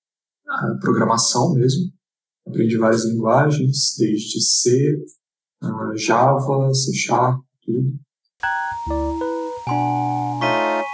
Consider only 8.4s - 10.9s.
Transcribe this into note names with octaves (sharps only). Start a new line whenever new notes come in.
G5 A#5 F#6 G#6
D2 E4 D5
B4
B2 D4 F#5 G#5 C6
A3 D#4 F4 C#5 C#6 B6 D#7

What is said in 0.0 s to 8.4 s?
a programação mesmo. Aprendi várias linguagens, desde C, Java, C Sharp, tudo.